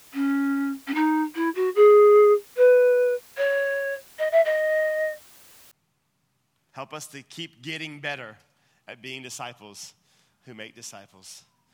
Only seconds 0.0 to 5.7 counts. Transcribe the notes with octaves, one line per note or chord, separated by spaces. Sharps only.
C#4
C#4
D#4
E4
F#4
G#4
B4
C#5
D#5
E5
D#5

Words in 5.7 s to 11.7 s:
Help us to keep getting better at being disciples who make disciples.